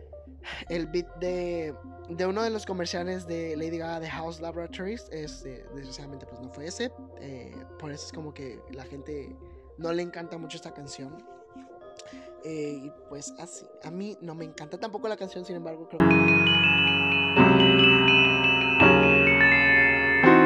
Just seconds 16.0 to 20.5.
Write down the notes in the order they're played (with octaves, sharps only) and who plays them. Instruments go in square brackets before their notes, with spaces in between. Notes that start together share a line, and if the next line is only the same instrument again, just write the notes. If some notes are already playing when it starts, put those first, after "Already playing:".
Already playing: [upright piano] F#2 C#3 E3
[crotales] D#7
D#7
F#7
D#7
E7
E7
D#7
D#7
[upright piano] C#2 C3 F#3 [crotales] E7
[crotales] F#7
F#7
E7
D#7
E7
E7
D#7
[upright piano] D#2 C#3 F#3 C#4 [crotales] E7
[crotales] D#7
C#7
A6
C7
[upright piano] E3 C4 D#4 F#4 C5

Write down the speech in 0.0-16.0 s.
el beat de, de uno de los comerciales de Lady Gaga de House Laboratories. Este, desgraciadamente, pues no fue ese. Eh, por eso es como que la gente no le encanta mucho esta canción. Eh, y pues así, a mí no me encanta tampoco la canción, sin embargo creo